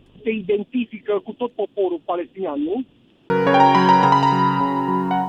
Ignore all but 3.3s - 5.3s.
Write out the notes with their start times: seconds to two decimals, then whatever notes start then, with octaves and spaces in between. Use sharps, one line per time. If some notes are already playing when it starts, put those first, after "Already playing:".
Already playing: C#3 F#3 A#4 B4
3.46 C#3 C#5
3.54 G5
3.60 A#5
3.75 F#3 B5
3.89 A#5
4.03 C#3 A#5
4.12 B5
4.23 A#5
4.32 F#3
4.60 C#3
4.88 F#3
5.11 F#5